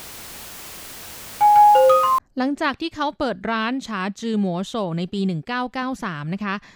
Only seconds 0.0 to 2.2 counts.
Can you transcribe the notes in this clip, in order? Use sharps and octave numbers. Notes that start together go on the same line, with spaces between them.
G#5
G#5
C5
D#6
C6